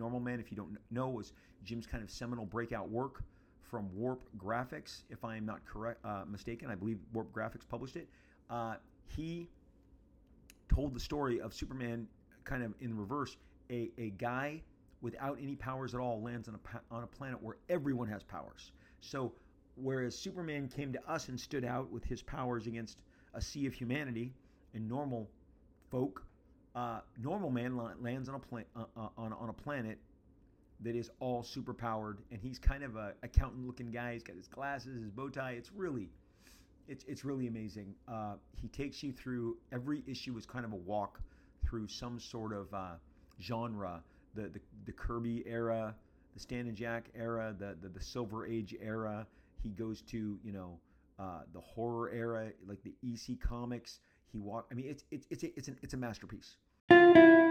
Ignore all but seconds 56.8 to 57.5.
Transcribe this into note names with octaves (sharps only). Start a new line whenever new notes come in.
F4
E4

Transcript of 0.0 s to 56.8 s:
Normal Man, if you don't know, was Jim's kind of seminal breakout work from Warp Graphics, if I am not correct uh, mistaken. I believe Warp Graphics published it. Uh, he told the story of Superman kind of in reverse. A, a guy without any powers at all lands on a, on a planet where everyone has powers. So whereas Superman came to us and stood out with his powers against a sea of humanity and normal folk, uh, normal man lands on a pla- uh, uh, on, on a planet that is all super powered, and he's kind of a accountant looking guy. He's got his glasses, his bow tie. It's really, it's it's really amazing. Uh, he takes you through every issue is kind of a walk through some sort of uh, genre. The, the the Kirby era, the Stan and Jack era, the, the the Silver Age era, he goes to you know uh, the horror era, like the EC comics. He walk. I mean, it's it's it's a, it's an, it's a masterpiece.